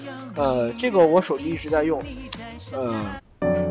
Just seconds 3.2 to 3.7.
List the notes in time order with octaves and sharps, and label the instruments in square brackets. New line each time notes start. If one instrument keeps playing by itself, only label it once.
[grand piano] F2 D3 F#3 D5